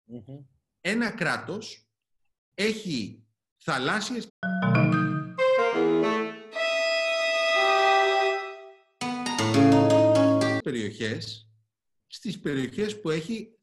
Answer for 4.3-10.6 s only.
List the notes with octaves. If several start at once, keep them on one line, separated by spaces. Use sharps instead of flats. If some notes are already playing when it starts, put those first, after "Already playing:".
F#3
B2 D#3 F#3 A3
D3 F3 D#4
D#6 G6
C5
A#3
E2
A3
E5 D#6
G4
B3
A#5
A2
C#3
D#4
D#4
C#4
G4